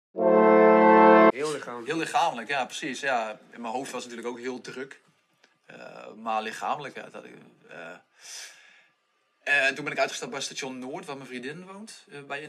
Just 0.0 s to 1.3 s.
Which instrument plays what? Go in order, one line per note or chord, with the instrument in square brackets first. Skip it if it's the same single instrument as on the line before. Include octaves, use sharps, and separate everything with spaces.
[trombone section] F#3 A3 E4 A4 C5